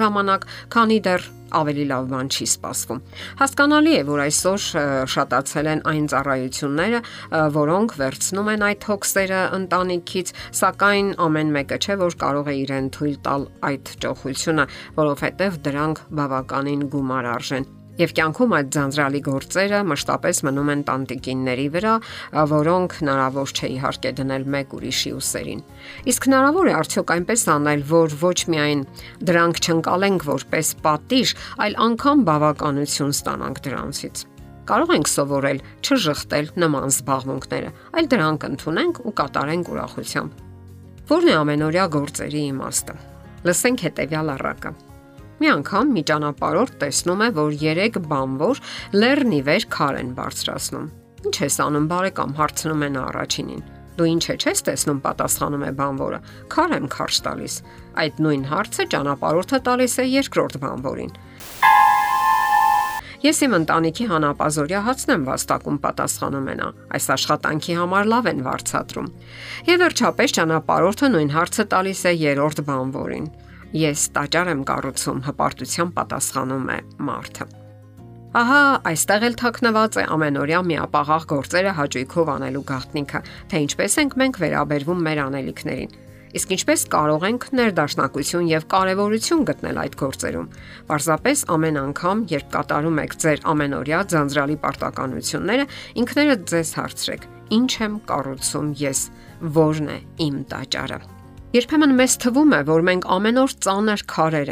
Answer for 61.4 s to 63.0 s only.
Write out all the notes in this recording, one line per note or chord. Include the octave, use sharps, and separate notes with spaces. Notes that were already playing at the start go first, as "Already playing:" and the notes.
G#5 A5 B5 C6 A6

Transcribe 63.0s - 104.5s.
Ես իմ ընտանիքի հանապազորյա հացն եմ վաստակում պատասխանում է նա։ Այս աշխատանքի համար լավ են վարչատրում։ Եվ վերջապես ճանապարհորդը նույն հարցը տալիս է երրորդ բանվորին։ Ես տաճար եմ կառուցում, հպարտությամբ պատասխանում է Մարթը։ Ահա այստեղ էլ թաքնված է ամենօրյա միապաղաղ գործերը հաճույքով անելու գաղտնիքը, թե ինչպես ենք մենք վերաբերվում մեր անելիքներին։ Իսկ ինչպես կարող ենք ներդաշնակություն եւ կարեւորություն գտնել այդ գործերում։ Պարզապես ամեն անգամ, երբ կատարում եք ձեր ամենօրյա ձանձրալի պարտականությունները, ինքներդ ձեզ հարցրեք. Ինչ եմ կառուցում ես, ո՞րն է իմ տաճարը։ Երբեմն մեզ թվում է, որ մենք ամեն օր ծանր քարեր